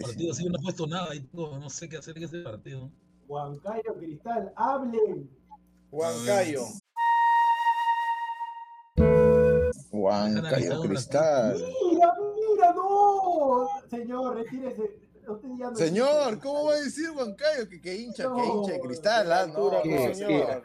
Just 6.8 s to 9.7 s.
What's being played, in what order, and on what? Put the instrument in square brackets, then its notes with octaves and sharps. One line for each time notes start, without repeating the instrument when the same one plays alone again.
[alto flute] A#5
[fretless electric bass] D#2 A3 [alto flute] B4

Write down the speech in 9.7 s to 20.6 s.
Huancayo Cristal. Mira, mira, no. Señor, retírese. No Señor, ¿cómo va a decir Huancayo que, que hincha, que hincha de cristal? Ah, no, ¿Qué? pues, ¿Qué? señor.